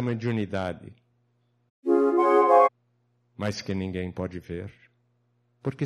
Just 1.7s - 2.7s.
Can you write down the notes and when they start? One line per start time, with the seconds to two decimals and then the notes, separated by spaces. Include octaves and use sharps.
1.84 C#4 F4 G#4
2.15 G#4 C#5 F#5 C6
2.46 C5 F5 G#5 C#6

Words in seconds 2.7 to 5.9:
mas que ninguém pode ver, porque